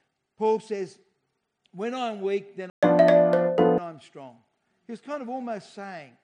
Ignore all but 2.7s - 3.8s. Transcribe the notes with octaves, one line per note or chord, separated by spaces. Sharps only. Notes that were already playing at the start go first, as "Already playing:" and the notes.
F3 B3 D4 F4 B4 D5
E5
D5
C5
F3 B3 D4 F4 A4 B4